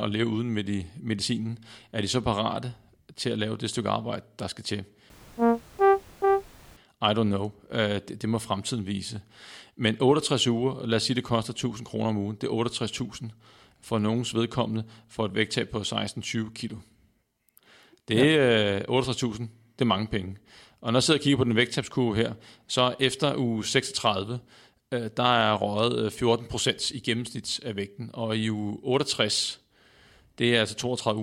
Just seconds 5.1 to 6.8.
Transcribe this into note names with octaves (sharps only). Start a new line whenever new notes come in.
A#3
G4
G4